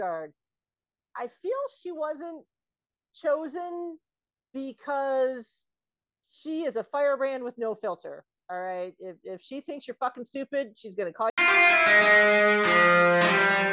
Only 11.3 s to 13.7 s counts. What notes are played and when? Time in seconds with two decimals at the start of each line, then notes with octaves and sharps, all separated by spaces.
11.39 F4
11.48 G4
11.54 F4
11.70 E4
11.86 G#3
12.02 G#3
12.65 F3
13.21 G#3
13.28 G3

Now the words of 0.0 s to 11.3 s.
Guard. I feel she wasn't chosen because she is a firebrand with no filter. All right. If, if she thinks you're fucking stupid, she's going to call